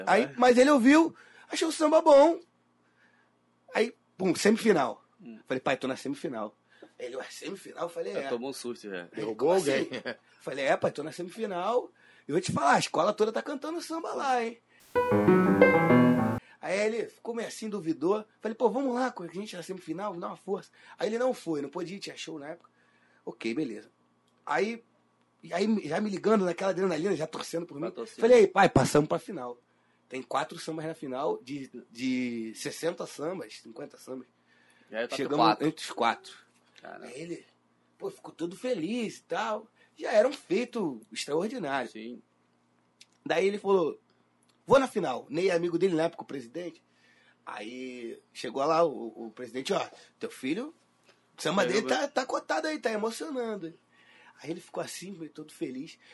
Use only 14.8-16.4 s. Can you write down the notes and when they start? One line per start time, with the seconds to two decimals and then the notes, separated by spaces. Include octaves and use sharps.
14.95 B4
15.11 G#2
15.28 F#3
15.46 G2
15.61 C5
15.74 E3
15.90 B2
16.18 A2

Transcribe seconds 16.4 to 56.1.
Aí ele ficou meio assim, duvidou. Falei, pô, vamos lá, com a gente na semifinal, dá uma força. Aí ele não foi, não podia, tinha show na época. Ok, beleza. Aí, e aí já me ligando naquela adrenalina, já torcendo por mim. Pra torcer. Falei, aí, pai, passamos pra final. Tem quatro sambas na final, de, de 60 sambas, 50 sambas. Já tá Chegamos quatro. entre os quatro. Cara, Aí ele, pô, ficou todo feliz e tal. Já era um feito extraordinário. sim. Daí ele falou, vou na final. Ney, amigo dele na época, o presidente. Aí chegou lá o, o presidente, ó, teu filho, o samba dele tá, tá cotado aí, tá emocionando. Aí ele ficou assim, meio todo feliz.